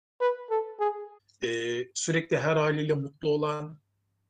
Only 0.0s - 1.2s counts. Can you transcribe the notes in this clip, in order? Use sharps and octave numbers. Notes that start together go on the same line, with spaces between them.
B4
A4
G#4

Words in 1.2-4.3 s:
e, sürekli her haliyle mutlu olan,